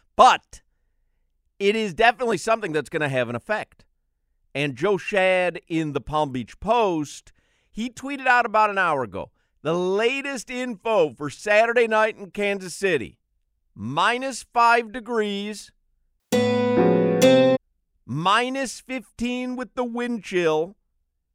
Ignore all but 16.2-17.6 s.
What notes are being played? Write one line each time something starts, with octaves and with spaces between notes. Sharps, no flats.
A2 B3 B4
F3 G#3 C#4 F#4
C3 C4 C5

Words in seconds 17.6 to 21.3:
minus 15 with the wind chill,